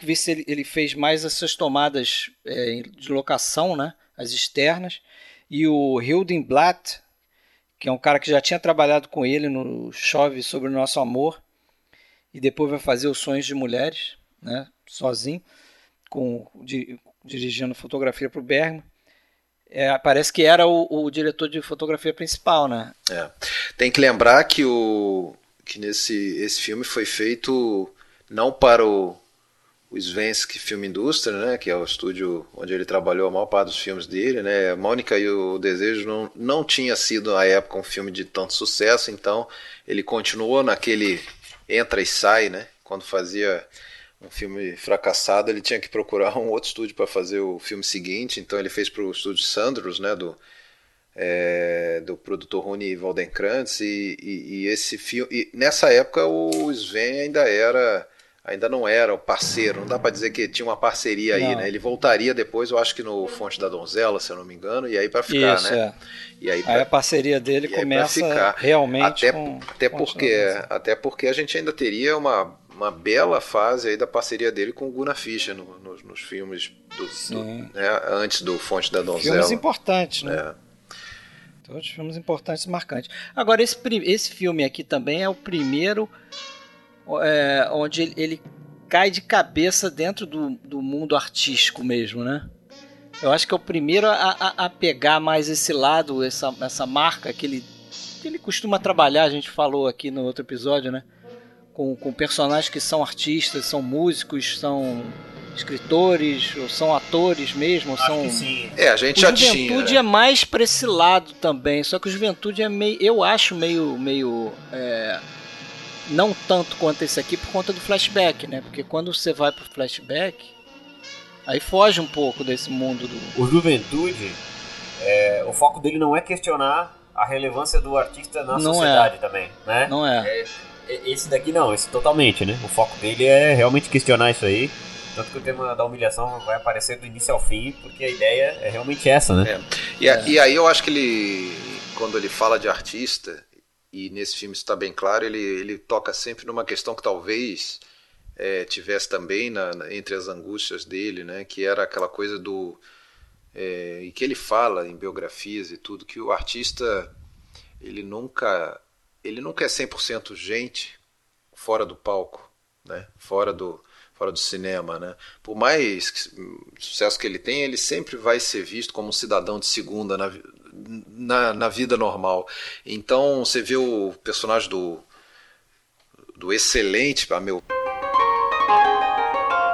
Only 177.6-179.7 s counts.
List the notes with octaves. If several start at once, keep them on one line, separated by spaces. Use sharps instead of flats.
C5
G4
C#5
C6
A#4 C#6
C#5
D#5 D#6
C#6
G#4 C6
G#5
G#4 G5
D#5
A#4
C#5
C5 F5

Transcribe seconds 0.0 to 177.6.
Viss, ele, ele fez mais essas tomadas é, de locação, né? as externas. E o Hildenblatt, que é um cara que já tinha trabalhado com ele no Chove sobre o Nosso Amor, e depois vai fazer Os Sonhos de Mulheres, né, sozinho, com, di, dirigindo fotografia para o Bergman. É, parece que era o, o, diretor de fotografia principal, né? É. Tem que lembrar que, o, que nesse esse filme foi feito não para o, o Svensk Film Indústria, né, que é o estúdio onde ele trabalhou a maior parte dos filmes dele, né, Mônica e o Desejo não, não tinha sido à época um filme de tanto sucesso, então ele continuou naquele entra e sai, né, quando fazia um filme fracassado ele tinha que procurar um outro estúdio para fazer o filme seguinte, então ele fez para o estúdio Sandros, né, do é, do produtor Rony Waldenkrantz e, e, e esse filme, e nessa época o Sven ainda era ainda não era o parceiro, não dá para dizer que tinha uma parceria aí, Não. né? Ele voltaria depois, eu acho que no Fonte da Donzela, se eu não me engano, e aí para ficar, Isso, né? é. E aí Aí pra- a parceria dele aí começa ficar. realmente até, com. até com porque a até porque a gente ainda teria uma, uma bela fase aí da parceria dele com o Gunnar Fischer no- nos, nos filmes do, do- né, antes do Fonte da Donzela. Filmes importantes, né? É. Todos filmes importantes e marcantes. Agora, esse, esse filme aqui também é o primeiro é, onde ele, ele cai de cabeça dentro do, do mundo artístico mesmo, né? Eu acho que é o primeiro a, a- a pegar mais esse lado, essa, essa marca que ele, que ele costuma trabalhar, a gente falou aqui no outro episódio, né? Com, com personagens que são artistas, são músicos, são escritores, ou são atores mesmo, ou Acho são que sim. É, a gente o já Juventude tinha. é mais pra esse lado também, só que o Juventude é meio, eu acho meio, meio, é, não tanto quanto esse aqui por conta do flashback, né? Porque quando você vai pro flashback, aí foge um pouco desse mundo do. O Juventude, é, o foco dele não é questionar a relevância do artista na Não sociedade também, né? Não é? É, é- Esse daqui não, esse totalmente, né? O foco dele é realmente questionar isso aí. Tanto que o tema da humilhação vai aparecer do início ao fim, porque a ideia é realmente essa, né? E, a- e aí eu acho que ele, quando ele fala de artista, e nesse filme está bem claro, ele, ele toca sempre numa questão que talvez é, tivesse também na- na- entre as angústias dele, né? Que era aquela coisa do é, e que ele fala em biografias e tudo que o artista ele nunca ele nunca é 100% gente fora do palco, né? Fora do fora do cinema, né? Por mais que- sucesso que ele tem, ele sempre vai ser visto como um cidadão de segunda na, na, na vida normal. Então você vê o personagem do do excelente, a meu